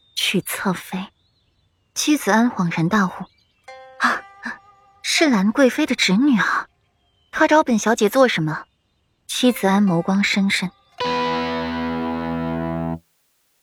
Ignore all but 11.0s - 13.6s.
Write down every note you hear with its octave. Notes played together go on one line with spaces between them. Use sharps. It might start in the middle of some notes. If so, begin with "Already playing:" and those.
E2 B4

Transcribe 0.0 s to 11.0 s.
娶侧妃，妻子安恍然大悟：“啊，是兰贵妃的侄女啊！她找本小姐做什么？”妻子安眸光深深，